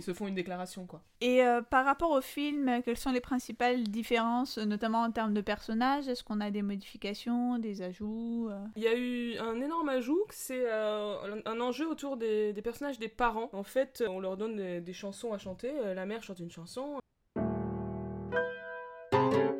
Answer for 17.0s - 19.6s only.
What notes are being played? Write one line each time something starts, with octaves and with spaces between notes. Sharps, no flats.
D#1 A3
B4 E5 G6
C3 G#4 A5 B5
C#3 A3 C#4 G4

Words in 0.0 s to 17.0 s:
ils se font une déclaration, quoi. Et euh, par rapport au film, quelles sont les principales différences, notamment en termes de personnages? Est-ce qu'on a des modifications, des ajouts euh? Il y a eu un énorme ajout, c'est un enjeu autour des, des personnages des parents. En fait, on leur donne des, des chansons à chanter, la mère chante une chanson,